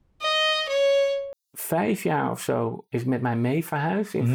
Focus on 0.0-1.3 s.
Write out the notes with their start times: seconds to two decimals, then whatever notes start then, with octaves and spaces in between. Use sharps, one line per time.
0.22 D#5
0.69 C#5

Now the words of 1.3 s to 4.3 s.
vijf jaar of zo, is met mij mee verhuisd in mm.